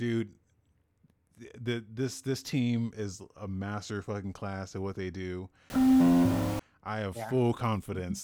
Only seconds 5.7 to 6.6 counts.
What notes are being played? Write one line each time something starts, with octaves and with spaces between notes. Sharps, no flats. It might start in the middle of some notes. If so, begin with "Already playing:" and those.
C4
F3
G#2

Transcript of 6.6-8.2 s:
I have Yeah. full confidence